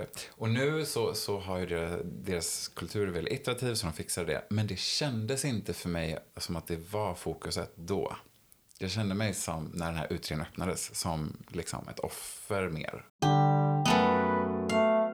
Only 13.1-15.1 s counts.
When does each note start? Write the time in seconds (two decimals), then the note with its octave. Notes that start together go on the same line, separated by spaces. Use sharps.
13.22 D3 G3 G4
13.85 F#2 A3 B3 B4 F#5
14.69 A3 F5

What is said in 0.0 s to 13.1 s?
jag det. Och nu så, så har ju deras, deras kultur väldigt iterativ så de fixade det. Men det kändes inte för mig som att det var fokuset då jag kände mig som, när den här utredningen öppnades, som liksom ett offer mer.